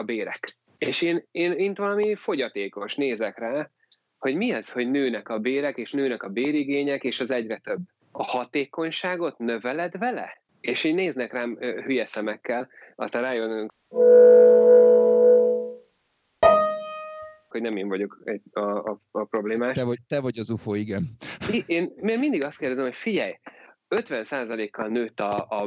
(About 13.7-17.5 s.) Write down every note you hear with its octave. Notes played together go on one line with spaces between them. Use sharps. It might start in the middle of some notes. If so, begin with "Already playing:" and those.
F#3 A3 B4
D#5